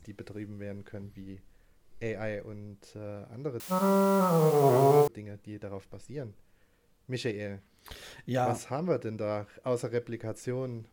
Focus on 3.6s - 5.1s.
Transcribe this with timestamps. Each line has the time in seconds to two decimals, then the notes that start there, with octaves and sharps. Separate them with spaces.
3.70 F#3
3.80 G3
4.20 F#3
4.31 E3
4.40 D#3
4.50 D3
4.60 C#3
4.70 B2
4.80 C#3
4.90 D3